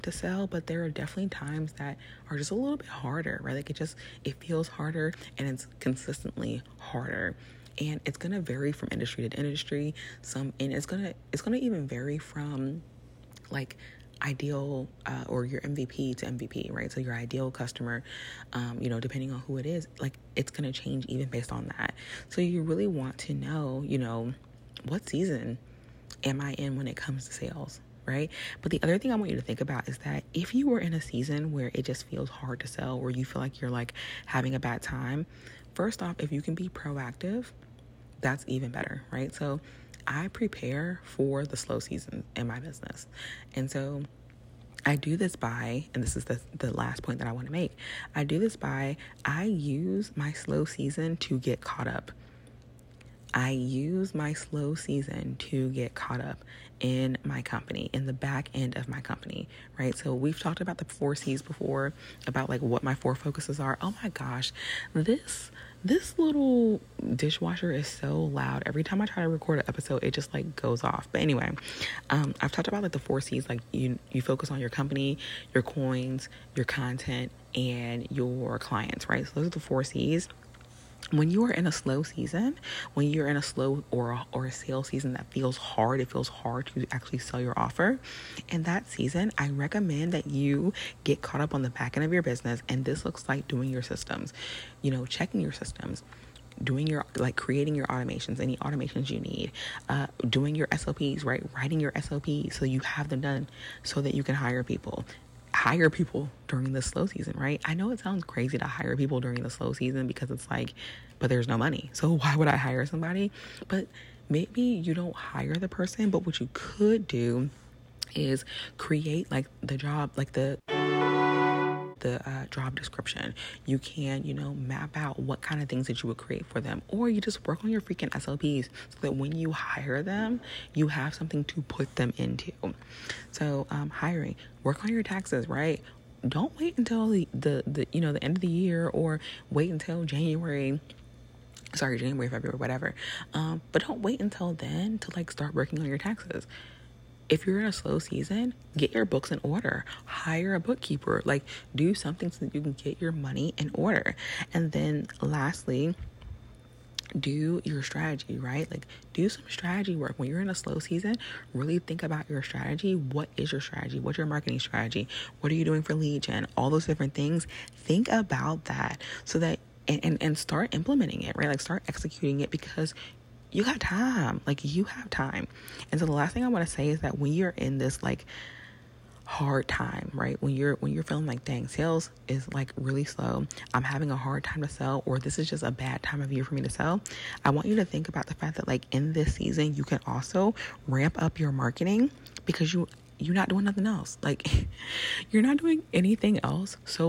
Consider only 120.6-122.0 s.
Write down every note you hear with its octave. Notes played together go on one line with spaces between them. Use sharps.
D3 F#3 A4
B4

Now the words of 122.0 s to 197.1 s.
the uh, job description you can you know map out what kind of things that you would create for them or you just work on your freaking sops so that when you hire them you have something to put them into so um, hiring work on your taxes right don't wait until the, the, the you know the end of the year or wait until January. Sorry January February whatever. Um, but don't wait until then to like start working on your taxes. If you're in a slow season get your books in order. Hire a bookkeeper. Like do something so that you can get your money in order. And then lastly do your strategy, right? Like, do some strategy work. When you're in a slow season, really think about your strategy. What is your strategy? What's your marketing strategy? What are you doing for lead gen? All those different things. Think about that so that, and, and, and start implementing it, right? Like, start executing it because you got time. Like, you have time. And so, the last thing I want to say is that when you're in this, like, hard time, right? When you're when you're feeling like dang, sales is like really slow. I'm having a hard time to sell or this is just a bad time of year for me to sell. I want you to think about the fact that like in this season you can also ramp up your marketing because you you're not doing nothing else. Like you're not doing anything else. So